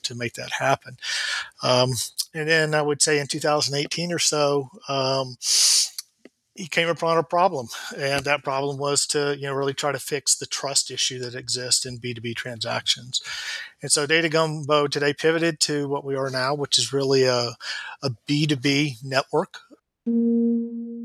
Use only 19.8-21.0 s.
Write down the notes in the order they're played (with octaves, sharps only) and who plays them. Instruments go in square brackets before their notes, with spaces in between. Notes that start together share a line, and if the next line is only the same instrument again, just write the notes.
[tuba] A#3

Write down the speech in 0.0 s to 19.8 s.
to make that happen? Um, and then I would say in 2018 or so, um, he came upon a problem, and that problem was to you know really try to fix the trust issue that exists in B two B transactions. And so Data Gumbo today pivoted to what we are now, which is really a a B two B network